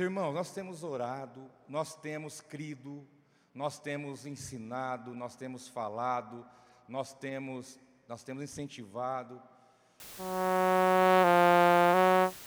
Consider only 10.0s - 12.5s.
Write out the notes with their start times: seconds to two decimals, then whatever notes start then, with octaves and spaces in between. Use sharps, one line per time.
10.20 F#3
11.24 F3
11.93 F#3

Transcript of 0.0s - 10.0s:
irmãos, nós temos orado, nós temos crido, nós temos ensinado, nós temos falado, nós temos, nós temos incentivado,